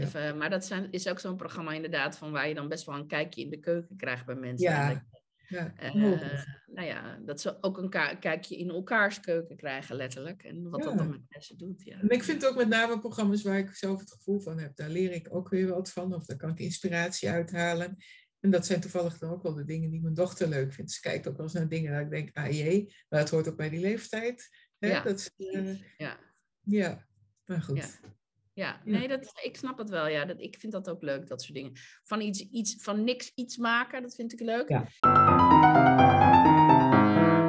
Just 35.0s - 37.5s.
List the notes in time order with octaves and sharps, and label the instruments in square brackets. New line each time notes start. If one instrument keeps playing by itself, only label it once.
[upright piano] G1 E6
E6
F2 D#6
B5
D#3 A#5
F#5
C3 F5
F#5
G1 G5
G5
F2 G#5
A5
D#3 A#5
A#5
C3 A5
A#5
G#2
E3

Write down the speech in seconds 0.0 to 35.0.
mij. Even, maar dat zijn, is ook zo'n programma inderdaad van waar je dan best wel een kijkje in de keuken krijgt bij mensen. Ja, ja, uh, nou ja, dat ze ook een kijkje in elkaars keuken krijgen, letterlijk. En wat ja. dat dan met mensen doet. Ja. En ik vind ook met name programma's waar ik zelf het gevoel van heb, daar leer ik ook weer wat van. Of daar kan ik inspiratie uithalen. En dat zijn toevallig dan ook wel de dingen die mijn dochter leuk vindt. Ze kijkt ook wel eens naar dingen waar ik denk, ah jee, maar het hoort ook bij die leeftijd. Hè? Ja. Dat is, uh, ja. ja, maar goed. Ja, nee, dat, ik snap het wel. Ja. Dat, ik vind dat ook leuk, dat soort dingen. Van, iets, iets, van niks iets maken, dat vind ik leuk. Ja.